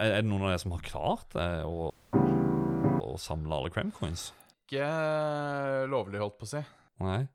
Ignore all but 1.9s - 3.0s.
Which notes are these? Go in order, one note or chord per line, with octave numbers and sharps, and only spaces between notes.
D2 C#3 E3 G3 B3
C#3 E3 G3 B3